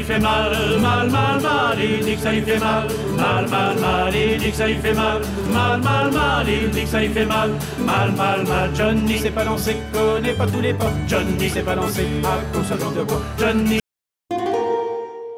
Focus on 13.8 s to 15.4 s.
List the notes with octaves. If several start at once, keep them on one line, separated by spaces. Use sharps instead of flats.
F4
F#4
G4
A#4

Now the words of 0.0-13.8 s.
fait mal, mal, mal, mal. Il dit que ça lui fait mal, mal, mal, mal. Il dit que ça lui fait mal, mal, mal, mal. Il dit que ça lui fait mal, mal, mal, mal. Johnny sait pas danser, connaît pas tous les pas. Johnny sait pas danser à cause sa de bois. Johnny